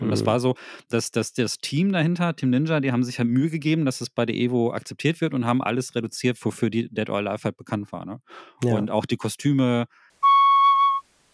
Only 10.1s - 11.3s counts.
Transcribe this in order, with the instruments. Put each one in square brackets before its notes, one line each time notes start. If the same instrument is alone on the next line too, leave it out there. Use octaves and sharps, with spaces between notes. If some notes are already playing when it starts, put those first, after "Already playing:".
[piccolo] C#6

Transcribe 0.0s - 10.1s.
Und das Mhm. war so, dass, dass das Team dahinter, Team Ninja, die haben sich halt Mühe gegeben, dass es bei der Evo akzeptiert wird und haben alles reduziert, wofür die Dead or Alive halt bekannt war. Ne? Ja. Und auch die Kostüme